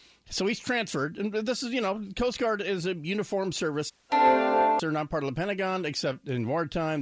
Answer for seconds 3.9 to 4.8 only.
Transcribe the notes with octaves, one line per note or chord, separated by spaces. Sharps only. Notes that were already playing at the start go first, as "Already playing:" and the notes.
A3 C4 D4 G4 C5 F5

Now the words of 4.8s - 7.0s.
They're not part of the Pentagon, except in wartime.